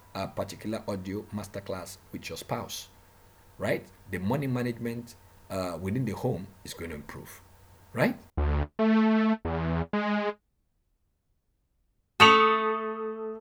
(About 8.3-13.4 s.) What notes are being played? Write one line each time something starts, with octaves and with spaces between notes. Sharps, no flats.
D2
A3
E2
G#3
A3 A4 D#6 C#7 F7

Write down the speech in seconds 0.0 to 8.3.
uh, particular audio masterclass with your spouse, right? The money management uh, within the home is going to improve, right?